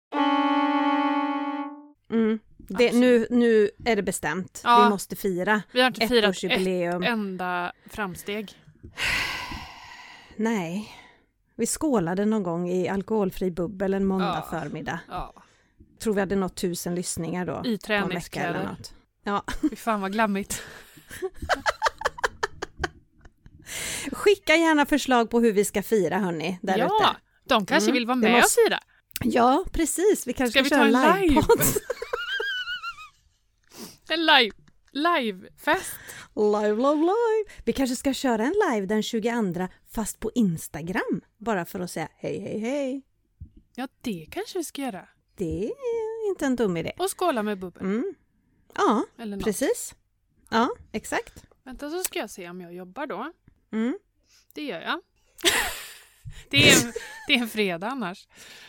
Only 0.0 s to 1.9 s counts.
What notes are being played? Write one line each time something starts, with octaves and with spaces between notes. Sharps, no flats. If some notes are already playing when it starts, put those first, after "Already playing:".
C#4 D4